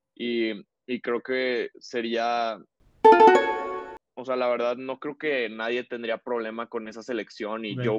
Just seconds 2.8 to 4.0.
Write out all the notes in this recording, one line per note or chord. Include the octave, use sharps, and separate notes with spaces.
A4
F4
A4
F#4
C#5